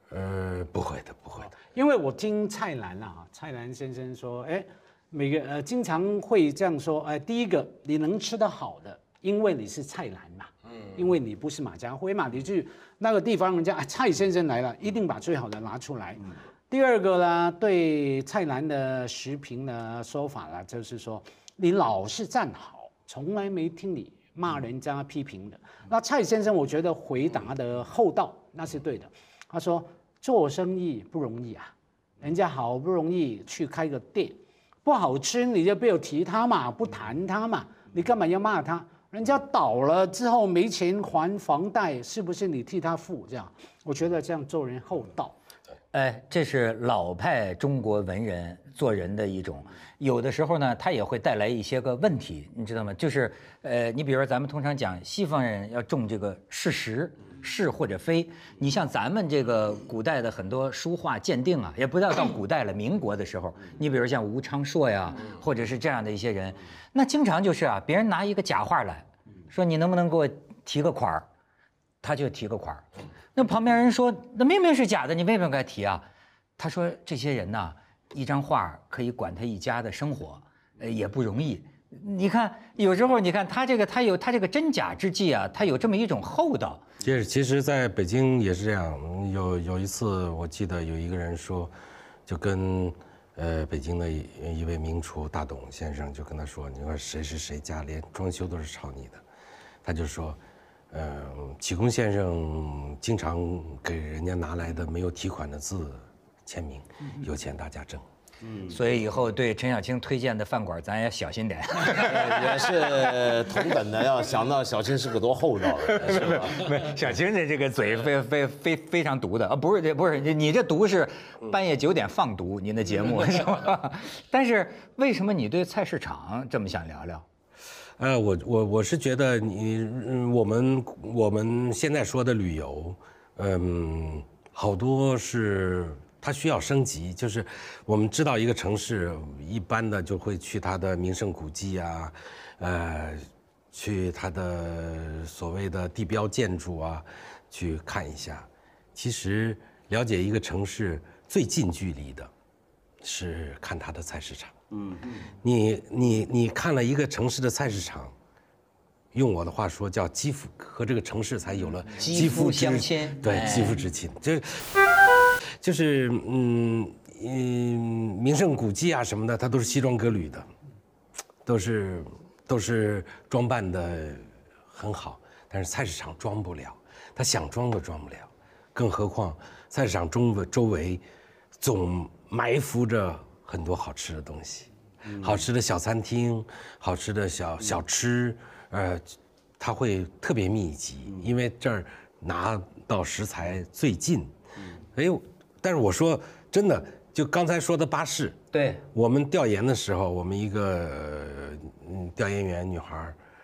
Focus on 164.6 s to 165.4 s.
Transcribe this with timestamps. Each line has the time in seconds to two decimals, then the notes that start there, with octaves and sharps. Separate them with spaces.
164.76 G4
164.86 F5
164.97 G5
165.07 B4